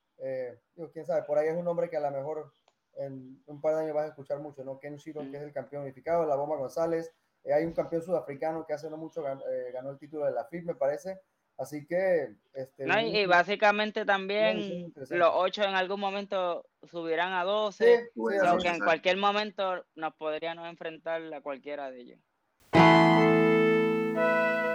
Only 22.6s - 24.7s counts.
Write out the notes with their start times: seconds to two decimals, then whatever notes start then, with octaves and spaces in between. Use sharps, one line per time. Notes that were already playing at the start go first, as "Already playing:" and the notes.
22.75 E3 A3 B3 B5 C6
23.19 A4
24.16 B4 E5